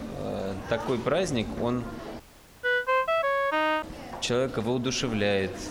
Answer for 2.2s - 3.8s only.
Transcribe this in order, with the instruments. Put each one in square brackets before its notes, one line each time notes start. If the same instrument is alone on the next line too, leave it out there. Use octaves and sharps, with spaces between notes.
[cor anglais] B4
C5
E5
C#5
D#4